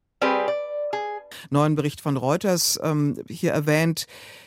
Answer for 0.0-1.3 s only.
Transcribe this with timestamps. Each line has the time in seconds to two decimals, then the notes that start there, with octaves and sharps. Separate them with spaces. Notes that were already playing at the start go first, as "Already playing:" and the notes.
0.21 G3 C4 G4 G#4 B4 D5
0.48 D5
0.93 G#4